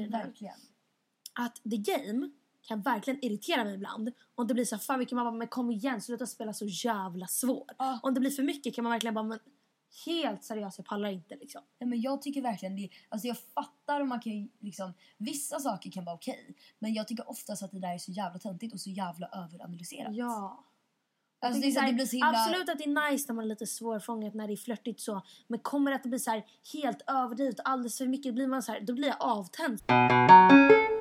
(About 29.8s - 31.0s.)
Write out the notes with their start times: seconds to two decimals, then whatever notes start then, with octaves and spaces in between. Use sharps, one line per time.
29.89 B2
30.10 B2
30.29 F#3
30.49 C#4
30.69 A4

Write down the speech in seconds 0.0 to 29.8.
där. verkligen. Att The Game kan verkligen irritera mig ibland. Om det blir så här, fan vilken man bara, men kom igen sluta spela så jävla svår. Ja. Om det blir för mycket kan man verkligen bara, men helt seriöst jag pallar inte liksom. Nej, men jag tycker verkligen det. Alltså jag fattar om man kan liksom. Vissa saker kan vara okej. Men jag tycker oftast att det där är så jävla töntigt och så jävla överanalyserat. Ja. Alltså det, är så här, det blir så himla... Absolut att det är nice när man är lite svårfångat när det är flörtigt så. Men kommer det att det blir så här helt överdrivet alldeles för mycket blir man så här, då blir jag avtänd